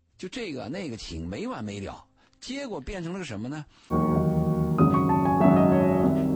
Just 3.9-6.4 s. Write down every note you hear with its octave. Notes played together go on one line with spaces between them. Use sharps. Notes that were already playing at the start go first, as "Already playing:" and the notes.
Already playing: E1 D#2 D#3 F#3 C#6
E1 D#2 D#3 F#3
G#1 F#2 C#3 F#3 D#6
C#6
A5
G#5
G#1 F#2 C#3 F#3 E5
D#5
C#5
C2 C3 D#3 E5